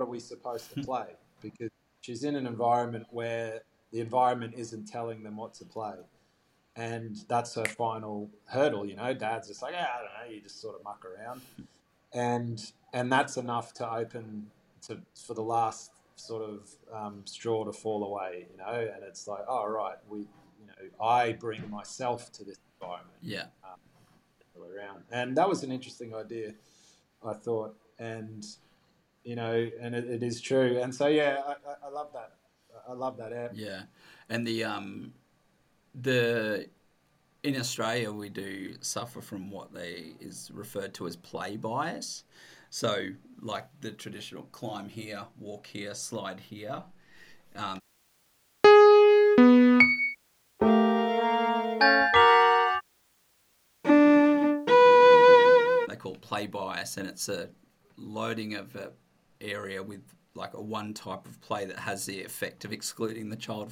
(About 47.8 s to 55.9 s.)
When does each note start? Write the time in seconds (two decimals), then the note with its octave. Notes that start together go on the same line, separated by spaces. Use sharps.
48.64 G#4
49.38 B3
49.80 C#7
50.61 A3 G4 A#4 F5
51.18 A#3
51.81 C#4 F5 G#5 G6 A6
52.14 F#4 A#4 F#5 D6 B6 F7
53.86 D4
54.69 B4